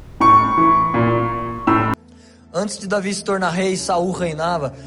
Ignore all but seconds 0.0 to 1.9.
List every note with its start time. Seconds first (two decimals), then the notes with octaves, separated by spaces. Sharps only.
0.20 A2 C#6
0.57 E3
0.94 A#2
1.67 A2 E6